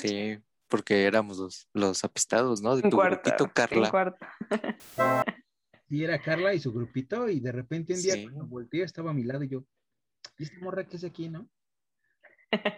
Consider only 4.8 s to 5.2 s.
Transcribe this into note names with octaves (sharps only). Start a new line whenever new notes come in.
B2 A3 C4 C5 E5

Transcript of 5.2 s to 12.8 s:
Sí, era Carla y su grupito, y de repente un día cuando volteé estaba a mi lado y yo, ¿y esta morra qué es aquí, no?